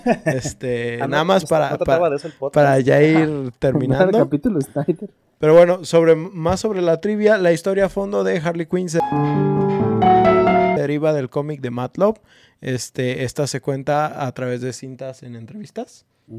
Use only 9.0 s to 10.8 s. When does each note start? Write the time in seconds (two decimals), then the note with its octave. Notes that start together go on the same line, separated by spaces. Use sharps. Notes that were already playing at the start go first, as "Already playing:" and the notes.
Already playing: G#5
9.12 D3
9.34 G3
9.57 G3
9.79 A2
10.02 F#3 F#5
10.24 F#3 E5
10.47 F#3 F5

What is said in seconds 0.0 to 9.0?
Este, Ah, no, nada más pues, para, no para, el ya ir terminando. capítulo Snyder. Pero bueno, sobre, más sobre la trivia, la historia a fondo de Harley Quinn se